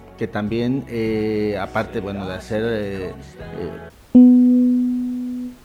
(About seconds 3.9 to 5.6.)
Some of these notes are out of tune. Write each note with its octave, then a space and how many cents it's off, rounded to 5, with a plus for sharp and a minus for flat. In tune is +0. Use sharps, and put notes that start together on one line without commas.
B3 +10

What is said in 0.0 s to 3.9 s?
que también, eh, aparte, bueno, de hacer, eh,